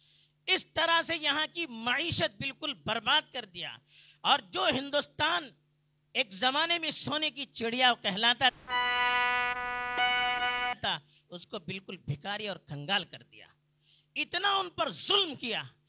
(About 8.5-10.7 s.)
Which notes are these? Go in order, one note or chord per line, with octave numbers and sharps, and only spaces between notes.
B3 B5
B3
F#5
B3 F#5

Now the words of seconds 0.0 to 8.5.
اس طرح سے یہاں کی معیشت بالکل برباد کر دیا۔ اور جو ہندوستان ایک زمانے میں سونے کی چڑیا کہلاتا